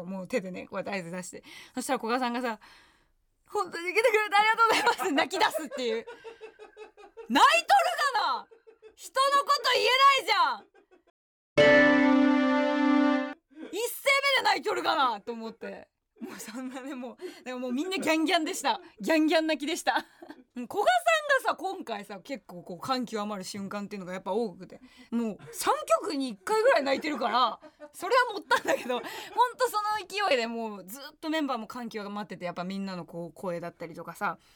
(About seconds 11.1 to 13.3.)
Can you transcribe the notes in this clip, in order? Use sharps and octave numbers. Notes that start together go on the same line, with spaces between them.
C4 D4 A4 D5 B5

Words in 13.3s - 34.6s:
一声目で泣いとるかなと思って。もうそんなね、もう、でももうみんなギャンギャンでした。ギャンギャン泣きでした。古賀さんがさ今回さ結構こう感極まる瞬間っていうのがやっぱ多くて もう3 曲に1回ぐらい泣いてるから それは持ったんだけどほんとその勢いでもうずっとメンバーも感極まっててやっぱみんなのこう声だったりとかさ